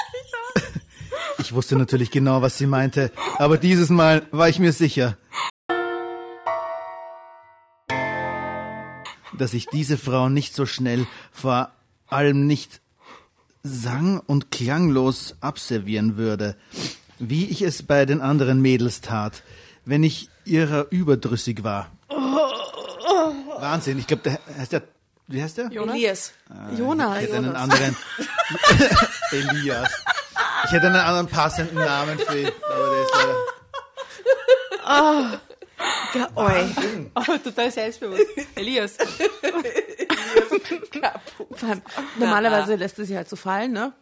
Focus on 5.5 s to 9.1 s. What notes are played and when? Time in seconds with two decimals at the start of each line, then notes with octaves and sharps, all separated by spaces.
5.69 F4 A#4 F#5 E6 A6 G7
6.46 E5 F#5 A#5 C#6 D6
7.90 F2 C3 A3 C4 D#4 A6 C7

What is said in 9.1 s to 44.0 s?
dass ich diese Frau nicht so schnell, vor allem nicht sang- und klanglos abservieren würde, wie ich es bei den anderen Mädels tat, wenn ich ihrer überdrüssig war. Wahnsinn, ich glaube, der heißt der, wie heißt der? Elias. Jonas. Ich hätte einen anderen Elias. Ich hätte einen anderen passenden Namen für ihn, aber der ist leider. Ja, oi. Oh, total selbstbewusst. Elias. Normalerweise lässt es sich halt so fallen, ne?